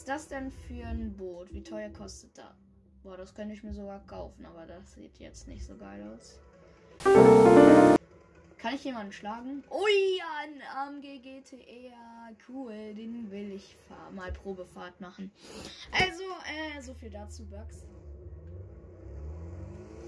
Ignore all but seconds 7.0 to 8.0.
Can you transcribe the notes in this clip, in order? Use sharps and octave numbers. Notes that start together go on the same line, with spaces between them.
G4
D2 C3 G3 A#3 A4
A4
F4
D4
D#4
F4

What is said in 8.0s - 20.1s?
Kann ich jemanden schlagen? Ui, ein AMG GTR. Cool, den will ich mal Probefahrt machen. Also, äh, so viel dazu, Bugs.